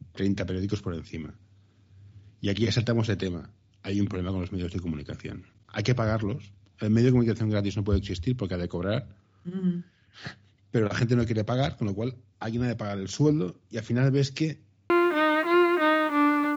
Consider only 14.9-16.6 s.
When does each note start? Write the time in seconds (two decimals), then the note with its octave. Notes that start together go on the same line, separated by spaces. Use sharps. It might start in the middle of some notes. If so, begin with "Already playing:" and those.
Already playing: F4
15.13 D#4
15.46 F4
15.80 D#4
16.12 D4